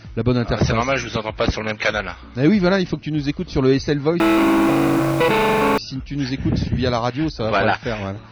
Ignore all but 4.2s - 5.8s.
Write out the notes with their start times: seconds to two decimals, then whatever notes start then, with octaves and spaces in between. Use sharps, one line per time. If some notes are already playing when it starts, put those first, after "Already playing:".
Already playing: G#3 E4
4.38 C#4
4.68 C#3
4.99 C#3
5.20 B4
5.29 G#3 A4
5.61 C#4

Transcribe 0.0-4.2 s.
la bonne Ah, interface. c'est normal, je vous entends pas sur le même canal. Ah oui, voilà, il faut que tu nous écoutes sur le SL Voice.